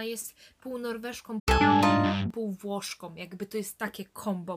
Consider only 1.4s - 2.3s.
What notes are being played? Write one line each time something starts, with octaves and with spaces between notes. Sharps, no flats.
C2 A4 G#5
G#2 G3 D4
D#4 F4 A5
G2